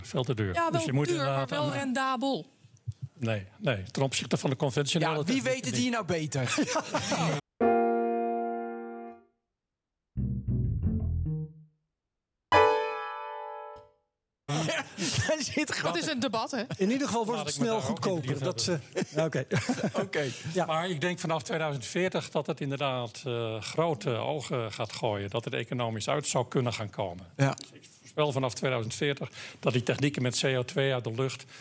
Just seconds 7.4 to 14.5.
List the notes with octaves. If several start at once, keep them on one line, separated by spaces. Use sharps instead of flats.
A#3 F4 G4
C2 A#2
B1 G#2 B2
D#1 G#1
F#1 F2 A#2 A3
E1
D#3
A4 B4 D5 G#5 B5